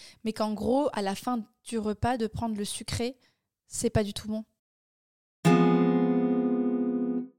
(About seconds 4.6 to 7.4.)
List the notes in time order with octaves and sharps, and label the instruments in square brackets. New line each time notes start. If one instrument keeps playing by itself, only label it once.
[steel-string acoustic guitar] F3 G#3 B3 C4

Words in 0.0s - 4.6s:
Mais qu'en gros, à la fin du repas, de prendre le sucré, c'est pas du tout bon.